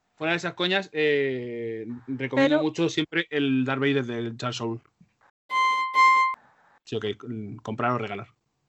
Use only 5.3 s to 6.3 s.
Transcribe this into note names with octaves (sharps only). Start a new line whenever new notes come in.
C6
C6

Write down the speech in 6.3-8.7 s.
Sí, ok, comprar o regalar.